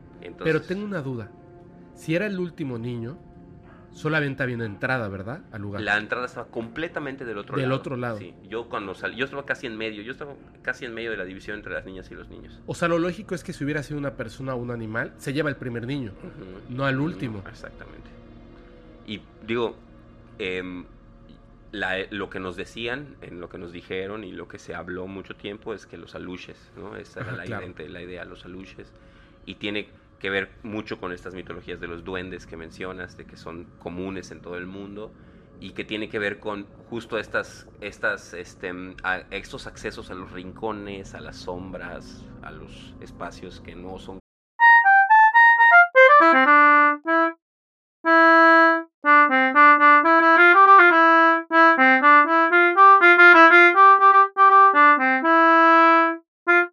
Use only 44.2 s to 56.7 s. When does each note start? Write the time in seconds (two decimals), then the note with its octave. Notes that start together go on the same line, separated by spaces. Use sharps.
44.61 A#5
44.85 G5
45.10 A5
45.35 A#5
45.59 A#5
45.72 F5
45.96 C5
46.09 D5
46.21 E4
46.34 C4
46.46 D4
47.07 E4
48.07 E4
49.06 D4
49.30 C4
49.55 D4
49.80 D4
50.05 E4
50.21 E4
50.38 F4
50.54 G4
50.66 G4
50.79 F4
50.91 E4
51.53 E4
51.78 C4
52.02 D4
52.27 E4
52.52 F4
52.77 G4
53.01 F4
53.18 F4
53.34 E4
53.51 F4
53.76 G4
54.00 G4
54.13 G4
54.38 G4
54.50 G4
54.75 D4
54.99 C4
55.24 E4
56.48 F4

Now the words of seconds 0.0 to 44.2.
Entonces, Pero tengo una duda. Si era el último niño, solamente había una entrada, ¿verdad? Al lugar. La entrada estaba completamente del otro Del lado. otro lado. Sí, yo cuando salí, yo estaba casi en medio, yo estaba casi en medio de la división entre las niñas y los niños. O sea, lo lógico es que si hubiera sido una persona o un animal, se lleva el primer niño, no al último. Exactamente. Y digo, em, la- lo que nos decían, en lo que nos dijeron y lo que se habló mucho tiempo es que los aluches, ¿no? Esa era Ajá, la, claro. idea, la idea, los aluches. Y tiene que ver mucho con estas mitologías de los duendes que mencionas, de que son comunes en todo el mundo y que tiene que ver con justo estas, estas, este, a- estos accesos a los rincones, a las sombras, a los espacios que no son